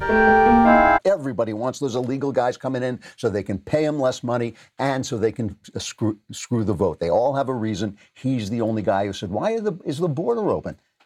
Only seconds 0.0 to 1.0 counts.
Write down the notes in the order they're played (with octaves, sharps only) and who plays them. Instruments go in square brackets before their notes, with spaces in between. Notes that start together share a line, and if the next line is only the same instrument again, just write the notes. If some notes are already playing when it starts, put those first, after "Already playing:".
Already playing: [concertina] G4 A#4 D5 G5
[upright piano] A3
A3
A#3
[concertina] C4 E4 G#4 C5 F5 [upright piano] D#4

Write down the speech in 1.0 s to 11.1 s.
Everybody wants those illegal guys coming in so they can pay them less money and so they can uh, screw, screw the vote. They all have a reason. He's the only guy who said, Why the, is the border open?